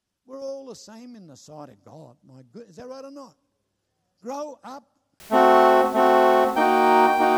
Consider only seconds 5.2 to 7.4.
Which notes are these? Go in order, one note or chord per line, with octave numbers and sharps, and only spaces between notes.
A3 C4 F#4
A3 C4 F#4
A#3 D#4 F#4 G5
A#3 D#4 F#4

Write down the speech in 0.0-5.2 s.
We're all the same in the sight of God. My good, is that right or not? Grow up.